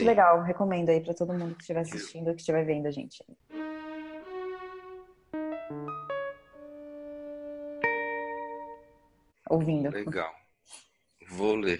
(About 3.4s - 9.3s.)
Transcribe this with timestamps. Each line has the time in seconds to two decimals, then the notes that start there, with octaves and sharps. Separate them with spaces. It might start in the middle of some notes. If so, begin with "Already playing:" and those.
3.54 D#4
4.26 F#4
5.33 D#4
5.52 E5
5.70 D3
5.88 D#6
6.10 C#5
6.57 D4
7.84 A#4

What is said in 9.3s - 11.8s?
ouvindo. Legal. Vou ler.